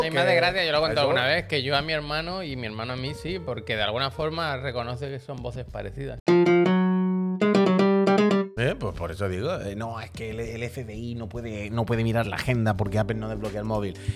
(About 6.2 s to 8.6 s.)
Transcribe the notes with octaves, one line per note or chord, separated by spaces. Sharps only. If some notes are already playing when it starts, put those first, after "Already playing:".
F3
F3
F#3
G#3
G3
F#3
G3
G3
G#3
G3